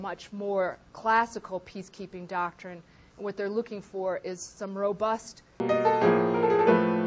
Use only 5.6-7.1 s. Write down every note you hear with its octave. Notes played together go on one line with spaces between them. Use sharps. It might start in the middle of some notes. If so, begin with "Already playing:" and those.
Already playing: B2 G3 A#3
D#5
A4
A2 F3 A#3 G#4
A#4
A4
G#4
A4
A2 F3 A3 B4